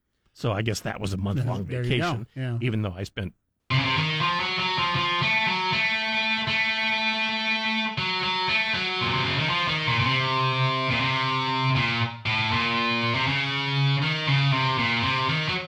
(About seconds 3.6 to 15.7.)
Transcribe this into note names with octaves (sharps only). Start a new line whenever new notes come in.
C3
C#3
C3
D#3
F3
F#3
F#3
F3
F3
A3
F#3
A3
A3
F#3
F#3
A3
F#3
A#2
C3
C#3
D#3
F3
D#3
A#2
A#2
C3
A#2
C3
A#2
A2
A#2
C3
C#3
D#3
C#3
C3
A#2
C3
D#3
F#3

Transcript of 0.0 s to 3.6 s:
So I guess that was a month long vacation, yeah. even though I spent